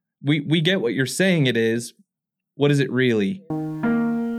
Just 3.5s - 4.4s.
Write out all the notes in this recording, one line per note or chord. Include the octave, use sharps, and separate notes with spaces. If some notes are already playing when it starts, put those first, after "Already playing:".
Already playing: D#3
A#3